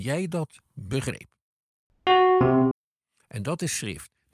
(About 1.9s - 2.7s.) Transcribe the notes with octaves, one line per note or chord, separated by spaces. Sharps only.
F#4
C3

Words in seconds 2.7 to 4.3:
En dat is schrift.